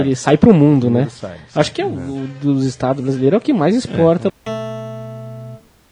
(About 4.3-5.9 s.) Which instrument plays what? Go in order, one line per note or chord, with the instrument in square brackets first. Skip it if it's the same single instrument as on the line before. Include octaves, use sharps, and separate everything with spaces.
[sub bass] B2 [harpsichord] A3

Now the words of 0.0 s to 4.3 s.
ele sai pro mundo, né? sai, Acho que é o, o dos estados brasileiros é o que mais exporta Não